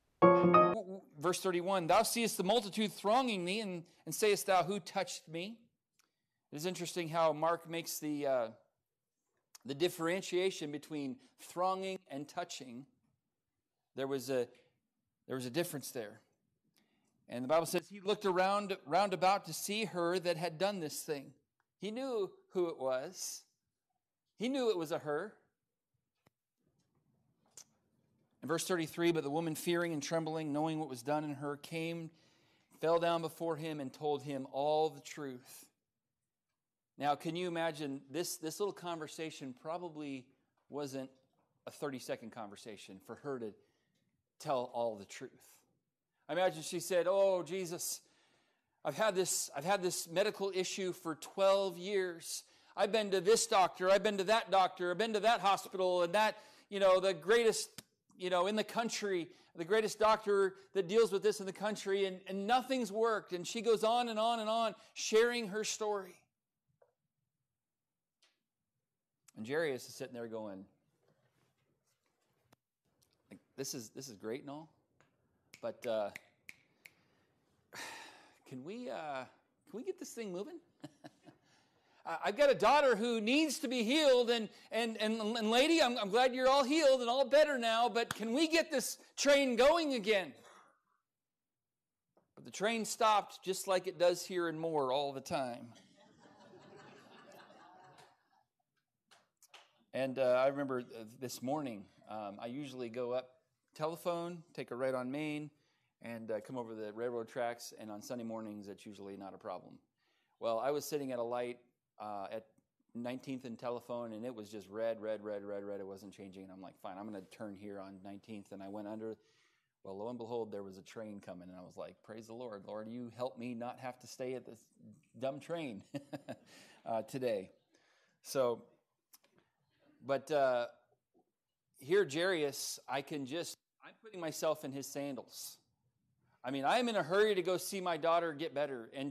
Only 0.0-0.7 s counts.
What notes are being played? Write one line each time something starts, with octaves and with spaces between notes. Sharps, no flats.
F3 C#5 C#6
F3
D#5 D#6